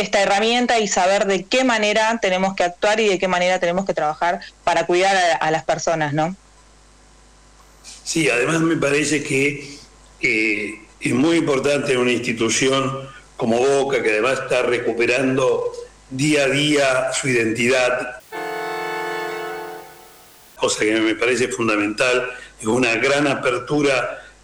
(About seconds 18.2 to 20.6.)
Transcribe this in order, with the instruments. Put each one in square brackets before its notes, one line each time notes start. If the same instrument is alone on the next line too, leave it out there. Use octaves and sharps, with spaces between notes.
[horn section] D#3 F3 F4 A4 E5 F#5